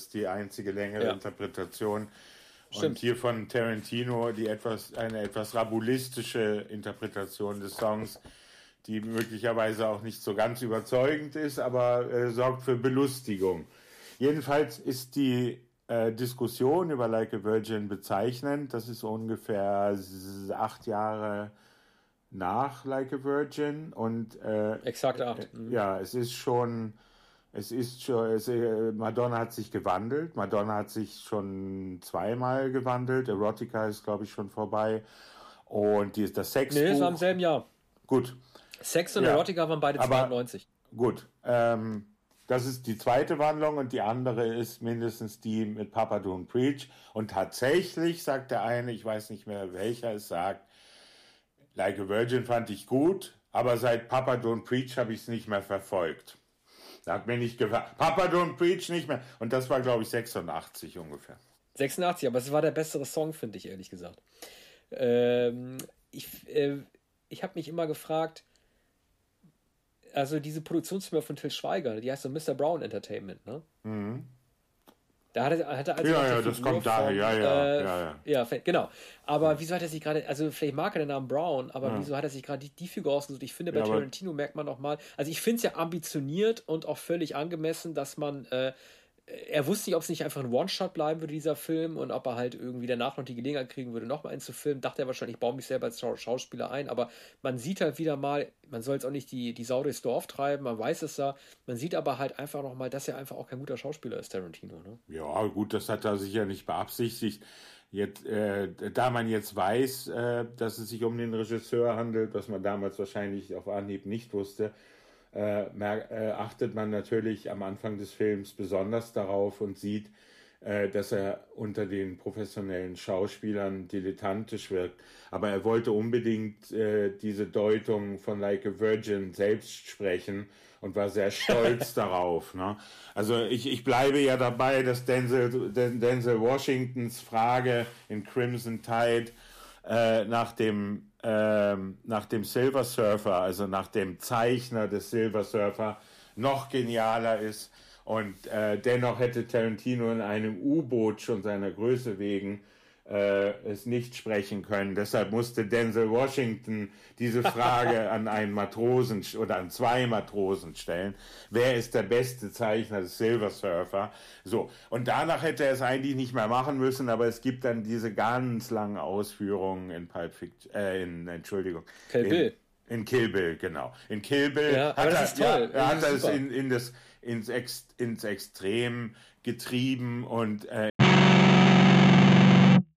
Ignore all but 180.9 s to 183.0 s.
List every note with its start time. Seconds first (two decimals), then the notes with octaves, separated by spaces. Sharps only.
181.00 C#2 F#3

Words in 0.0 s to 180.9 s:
ist die einzige längere ja. Interpretation. Stimmt. Und hier von Tarantino die etwas, eine etwas rabulistische Interpretation des Songs, die möglicherweise auch nicht so ganz überzeugend ist, aber äh, sorgt für Belustigung. Jedenfalls ist die äh, Diskussion über Like a Virgin bezeichnend. Das ist ungefähr acht Jahre nach Like a Virgin und äh, exakt acht. Mhm. Ja, es ist schon, es ist schon, es, äh, Madonna hat sich gewandelt. Madonna hat sich schon zweimal gewandelt. Erotica ist, glaube ich, schon vorbei. Und die ist das Sex. Nee, das war im selben Jahr. Gut. Sex und ja. Erotica waren beide 92. gut. Ähm, das ist die zweite Wandlung und die andere ist mindestens die mit Papa Don't Preach. Und tatsächlich sagt der eine, ich weiß nicht mehr welcher es sagt, Like a Virgin fand ich gut, aber seit Papa Don't Preach habe ich es nicht mehr verfolgt. Da hat mir nicht gefallen. Papa Don't Preach nicht mehr. Und das war, glaube ich, 86 ungefähr. 86, aber es war der bessere Song, finde ich, ehrlich gesagt. Ähm, ich äh, ich habe mich immer gefragt, also diese Produktionsfirma von Till Schweiger, die heißt so Mr. Brown Entertainment, ne? Mhm. Da hat er, hat er also ja, ja, das kommt daher, ja, ja, äh, ja, ja. Ja, genau. Aber ja. wieso hat er sich gerade, also vielleicht mag er den Namen Brown, aber ja. wieso hat er sich gerade die, die Figur ausgesucht? Ich finde, bei Tarantino merkt man noch mal, also ich finde es ja ambitioniert und auch völlig angemessen, dass man äh, er wusste nicht, ob es nicht einfach ein One-Shot bleiben würde, dieser Film, und ob er halt irgendwie danach noch die Gelegenheit kriegen würde, nochmal einen zu filmen. Dachte er wahrscheinlich, ich baue mich selber als Schauspieler ein, aber man sieht halt wieder mal, man soll jetzt auch nicht die, die Sau durchs Dorf treiben, man weiß es ja, man sieht aber halt einfach nochmal, dass er einfach auch kein guter Schauspieler ist, Tarantino. Ne? Ja, gut, das hat er sicher nicht beabsichtigt. Jetzt, äh, da man jetzt weiß, äh, dass es sich um den Regisseur handelt, was man damals wahrscheinlich auf Anhieb nicht wusste, äh, äh, achtet man natürlich am Anfang des Films besonders darauf und sieht, äh, dass er unter den professionellen Schauspielern dilettantisch wirkt. Aber er wollte unbedingt äh, diese Deutung von Like a Virgin selbst sprechen und war sehr stolz darauf. Ne? Also ich, ich bleibe ja dabei, dass Denzel, Denzel Washingtons Frage in Crimson Tide äh, nach dem ähm, nach dem Silver Surfer, also nach dem Zeichner des Silver Surfer, noch genialer ist. Und äh, dennoch hätte Tarantino in einem U-Boot schon seiner Größe wegen äh, es nicht sprechen können. Deshalb musste Denzel Washington diese Frage an einen Matrosen oder an zwei Matrosen stellen. Wer ist der beste Zeichner des Silver Surfer? So. Und danach hätte er es eigentlich nicht mehr machen müssen, aber es gibt dann diese ganz langen Ausführungen in Pulp Fiction, äh, in, Entschuldigung. Kill Bill. In, Kill Bill, genau. In Kill Bill ja, hat er, ja, er hat das in, in das, ins, Ex, ins Extrem getrieben und äh,